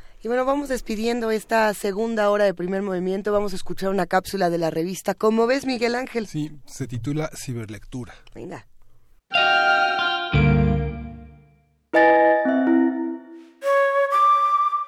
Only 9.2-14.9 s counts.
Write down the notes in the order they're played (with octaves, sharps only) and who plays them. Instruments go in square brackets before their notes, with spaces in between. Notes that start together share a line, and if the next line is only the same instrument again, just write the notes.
[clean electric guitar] F#4 D#5 F5 [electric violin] G5 F6
[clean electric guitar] F4
[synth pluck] C#2 D3 D7 [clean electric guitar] G2 A#2 [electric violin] A#3
[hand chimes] E4 B4 D#5 G#5 A6 A#6
C4 E5
E4
[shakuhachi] C#5
D6